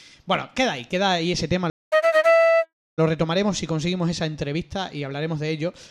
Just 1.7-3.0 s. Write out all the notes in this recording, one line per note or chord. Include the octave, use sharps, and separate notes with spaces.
D#5
E5
D#5
E5